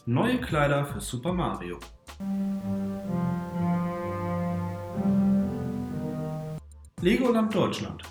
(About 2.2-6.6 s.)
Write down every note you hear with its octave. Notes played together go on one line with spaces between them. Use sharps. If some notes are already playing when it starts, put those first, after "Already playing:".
Already playing: G3
G2 G3
F2 C3 F3
G2 F3
G2
G2
F2 C3 G3
F2 C3 B3
G2 D#3